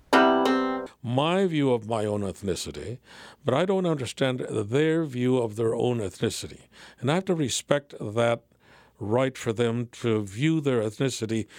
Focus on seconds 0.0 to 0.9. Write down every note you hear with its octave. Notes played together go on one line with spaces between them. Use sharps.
C3 G3 B3 E4
C4